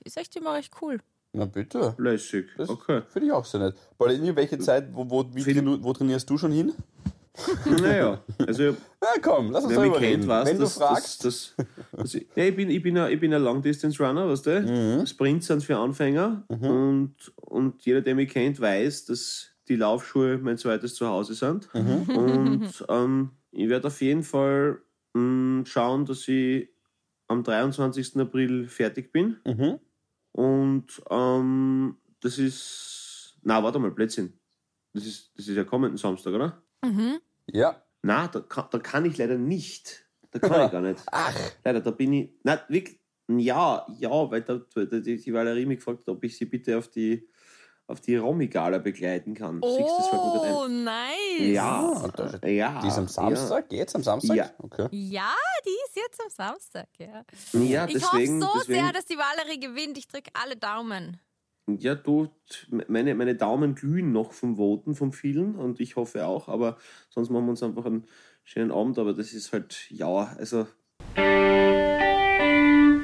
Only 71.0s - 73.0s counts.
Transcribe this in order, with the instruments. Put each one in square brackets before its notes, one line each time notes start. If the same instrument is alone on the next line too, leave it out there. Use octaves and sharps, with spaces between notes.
[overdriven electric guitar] G3 [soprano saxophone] D4
[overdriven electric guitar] G4
[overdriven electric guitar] D4 [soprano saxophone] B5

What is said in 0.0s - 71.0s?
Ist echt immer recht cool. Na bitte. Lässig. Das Okay. finde ich auch sehr nett. Paulini, welche Zeit, wo, wo, wie, wo trainierst du schon hin? Naja, also Na komm, lass uns wer mich darüber kennt, reden. weiß, Wenn dass, du fragst, dass ich, ja, ich bin, ich bin ein, ich bin ein Long-Distance-Runner, weißt du? Mhm. Sprints sind für Anfänger und, und jeder, der mich kennt, weiß, dass die Laufschuhe mein zweites Zuhause sind. Mhm. Und ähm, ich werde auf jeden Fall mh, schauen, dass ich am 23. April fertig bin. Mhm. Und ähm, das ist. Na, warte mal, Blödsinn. Das ist, das ist ja kommenden Samstag, oder? Ja, Na, da kann, da kann ich leider nicht. Da kann ich gar nicht. Ach. Leider, da bin ich. Na, wirklich. Ja, ja, weil da, da, die, die Valerie mich gefragt hat, ob ich sie bitte auf die, auf die Romy-Gala begleiten kann. Oh, nice. Ja, das- ja. die ist am Samstag? Geht's am Samstag? Ja. Okay. Ja, die ist jetzt am Samstag, ja. Ja, ja Ich deswegen. hoffe so deswegen sehr, dass die Valerie gewinnt. Ich drücke alle Daumen. Ja, du, meine, meine Daumen glühen noch vom Voten, vom vielen und ich hoffe auch, aber sonst machen wir uns einfach einen schönen Abend, aber das ist halt, ja, also,